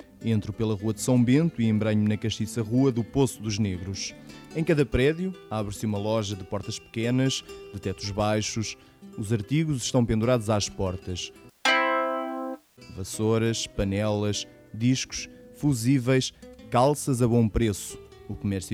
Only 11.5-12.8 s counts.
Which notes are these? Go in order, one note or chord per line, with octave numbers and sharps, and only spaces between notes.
C4 E4